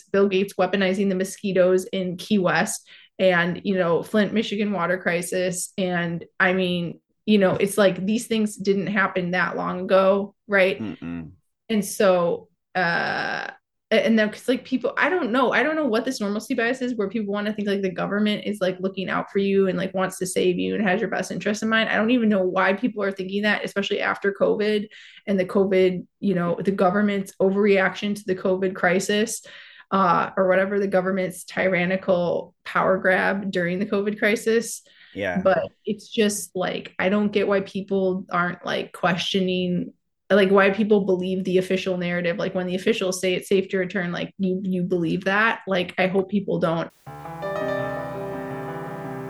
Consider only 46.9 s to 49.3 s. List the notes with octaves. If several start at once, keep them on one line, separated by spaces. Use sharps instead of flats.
D2
E3
G3 D5
D#5
C3
D5
D2
E3
G3
C3
D2
E3
G3
C3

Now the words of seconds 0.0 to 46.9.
Bill Gates weaponizing the mosquitoes in Key West and you know Flint, Michigan water crisis, and I mean, you know, it's like these things didn't happen that long ago, right? Mm-mm. And so uh and then because like people i don't know i don't know what this normalcy bias is where people want to think like the government is like looking out for you and like wants to save you and has your best interest in mind i don't even know why people are thinking that especially after covid and the covid you know the government's overreaction to the covid crisis uh, or whatever the government's tyrannical power grab during the covid crisis Yeah. but it's just like i don't get why people aren't like questioning like why people believe the official narrative like when the officials say it's safe to return like you you believe that like i hope people don't